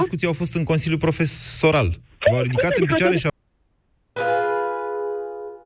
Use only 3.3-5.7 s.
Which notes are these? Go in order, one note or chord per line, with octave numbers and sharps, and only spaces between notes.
F4 G#4 B4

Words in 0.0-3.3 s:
discuții au fost în Consiliul Profesoral. V-au ridicat în Adică picioare de- și